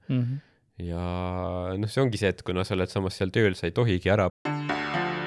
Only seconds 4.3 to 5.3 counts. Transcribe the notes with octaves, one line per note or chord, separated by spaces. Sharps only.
D3
D2
F3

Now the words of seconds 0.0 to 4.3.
Mhm. ja noh, see ongi see, et kuna sa oled samas seal tööl, sa ei tohigi ära